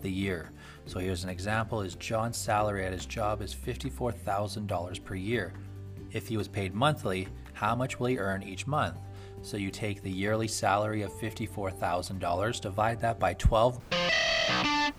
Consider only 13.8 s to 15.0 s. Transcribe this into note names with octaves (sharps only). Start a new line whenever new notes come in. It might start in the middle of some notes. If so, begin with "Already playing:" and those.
F3
D#5 E5
B1
D4